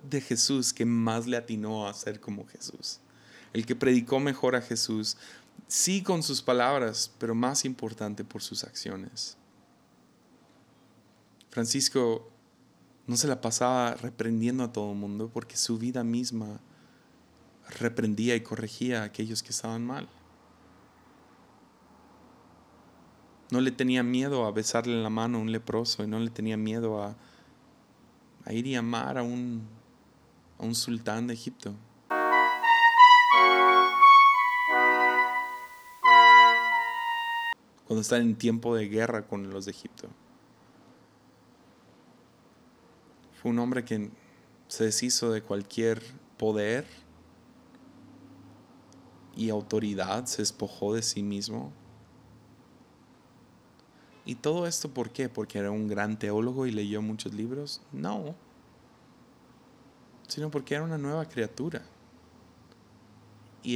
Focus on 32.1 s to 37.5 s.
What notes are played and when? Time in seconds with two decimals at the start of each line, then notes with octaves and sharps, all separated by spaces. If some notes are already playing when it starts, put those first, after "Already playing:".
Already playing: A#3 D#4 F#4
32.30 B5
32.63 A#5
32.97 B5
33.31 A#3 C#4 F#4 C#6
33.66 C#6
34.00 C#6
34.35 B5
34.68 B3 D#4 F#4
36.05 A#3 F4 B5
36.73 A#5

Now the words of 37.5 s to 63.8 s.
cuando está en tiempo de guerra con los de Egipto. Fue un hombre que se deshizo de cualquier poder y autoridad, se despojó de sí mismo. ¿Y todo esto por qué? ¿Porque era un gran teólogo y leyó muchos libros? No sino porque era una nueva criatura. Y